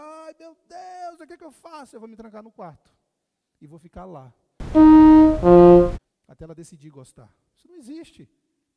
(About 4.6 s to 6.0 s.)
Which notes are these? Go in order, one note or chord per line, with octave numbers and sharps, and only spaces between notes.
D#4
F3